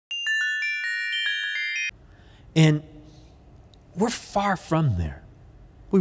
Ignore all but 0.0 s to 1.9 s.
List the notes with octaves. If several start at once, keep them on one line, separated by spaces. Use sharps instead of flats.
F7
A6
F#6
D7
A#6
G7
G#6
G#6
C7
D#7